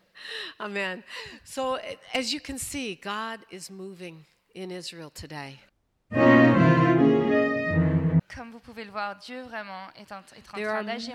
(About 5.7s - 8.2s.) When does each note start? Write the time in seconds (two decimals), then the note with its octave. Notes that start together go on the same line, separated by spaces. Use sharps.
6.15 B2 A#3 C#4 D#4 F4 D#5
6.56 C3 D#3 E3 E4 F4 C5
6.97 A#3 C#4 G#4
7.31 D#5
7.68 F2 D#3 E3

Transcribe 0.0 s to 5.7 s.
Amen. So as you can see, God is moving in Israel today.